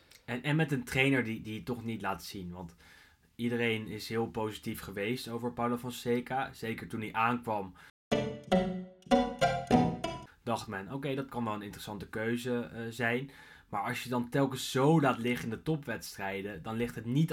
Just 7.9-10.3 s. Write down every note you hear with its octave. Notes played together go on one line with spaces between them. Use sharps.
A3 D4
F#3 E5
B3 C#4 B4
C5 E5 F5 G5
A1 B3 D#4
E4